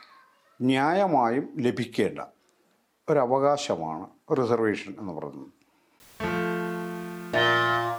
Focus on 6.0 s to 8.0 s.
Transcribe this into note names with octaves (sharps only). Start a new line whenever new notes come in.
F3 A3
A#2 E5 A6 G7